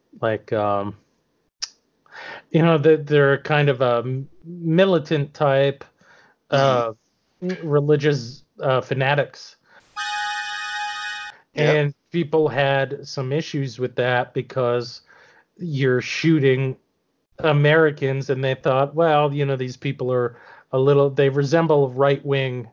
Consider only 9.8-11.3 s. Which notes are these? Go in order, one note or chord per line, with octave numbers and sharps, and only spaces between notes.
G#5 D#6 F#6 G6 A6 A#6